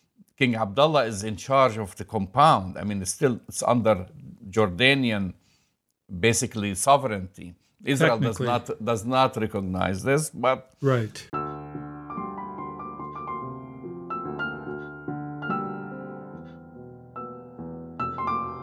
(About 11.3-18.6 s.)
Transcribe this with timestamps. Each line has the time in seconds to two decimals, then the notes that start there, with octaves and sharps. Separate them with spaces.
11.33 D2 E6
11.75 D3
12.10 D6
12.17 G3 C6
12.37 B5
12.58 D2 C6
12.79 D6
12.99 D2 C6
13.15 D6
13.27 C6
13.41 C3
13.84 F3
14.10 E6
14.25 D2
14.39 F6
14.66 D2
15.08 D3
15.42 F6
15.49 G3 E6
15.91 C4
16.33 E2
16.75 B2
17.16 B3 E6
17.58 E2
17.99 F1 E6
18.18 C6
18.27 D6